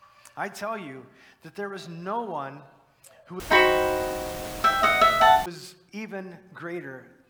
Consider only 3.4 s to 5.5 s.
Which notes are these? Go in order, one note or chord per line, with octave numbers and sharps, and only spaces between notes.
D#4 F#4 C5 G5 B5
E5 G5
D#5 F#5
E5
F#5 A5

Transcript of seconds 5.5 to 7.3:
is even greater